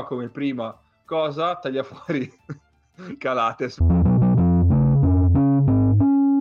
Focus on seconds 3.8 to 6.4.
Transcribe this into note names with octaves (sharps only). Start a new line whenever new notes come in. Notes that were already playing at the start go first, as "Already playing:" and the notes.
Already playing: E2
F3
B2 F#3
F#3
F2 F3
C#3 A3
F2 C#4
C#3 C#4
G#2 C4
C#4